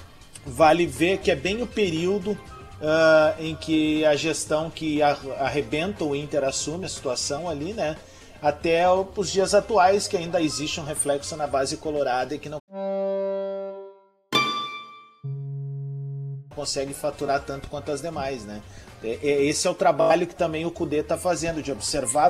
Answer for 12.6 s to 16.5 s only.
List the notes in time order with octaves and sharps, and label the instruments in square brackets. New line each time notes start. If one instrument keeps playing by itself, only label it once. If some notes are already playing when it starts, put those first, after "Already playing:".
[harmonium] G3
[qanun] C6 D6
[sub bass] C#3